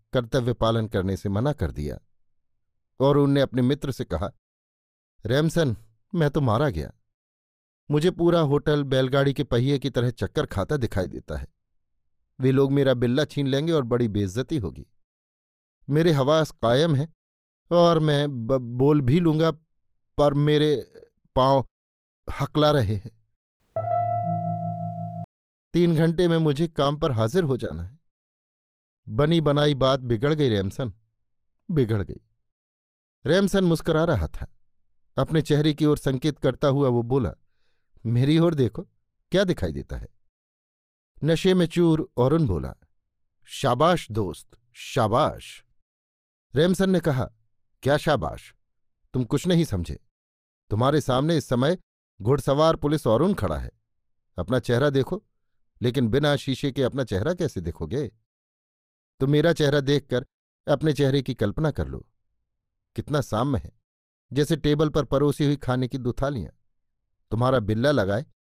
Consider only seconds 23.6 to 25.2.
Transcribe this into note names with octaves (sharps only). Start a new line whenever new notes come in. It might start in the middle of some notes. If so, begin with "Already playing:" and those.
A2 E5
F5
E5
A2
E3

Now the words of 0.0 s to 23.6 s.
कर्तव्य पालन करने से मना कर दिया और उनने अपने मित्र से कहा, रैमसन, मैं तो मारा गया। मुझे पूरा होटल बैलगाड़ी के पहिए की तरह चक्कर खाता दिखाई देता है। वे लोग मेरा बिल्ला छीन लेंगे और बड़ी बेइज्जती होगी। मेरे हवास कायम है और मैं बोल भी लूँगा, पर मेरे पाँव हकला रहे हैं।